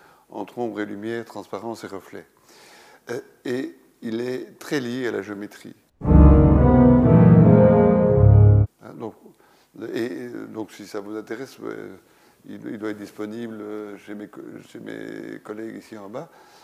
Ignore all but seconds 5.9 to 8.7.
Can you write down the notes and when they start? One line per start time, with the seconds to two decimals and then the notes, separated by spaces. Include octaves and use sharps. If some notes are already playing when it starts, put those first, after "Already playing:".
6.02 F#1 C#2 D3 D#3
6.52 C3 B3
6.98 F#2 A#2 D#3 E3 A3
7.42 F2 F3 G#3 A#3
8.04 C#2 G#2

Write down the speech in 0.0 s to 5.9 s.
Entre ombre et lumière, transparence et reflet. Et il est très lié à la géométrie.